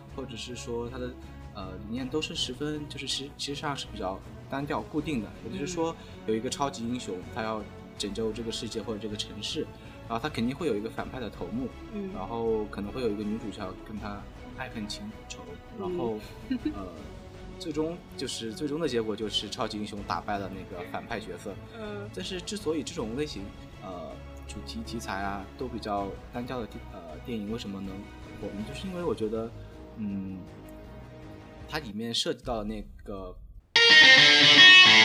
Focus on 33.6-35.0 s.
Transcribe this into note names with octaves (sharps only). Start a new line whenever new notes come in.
A#4
D#4
C4
D3
D3
F#4
A2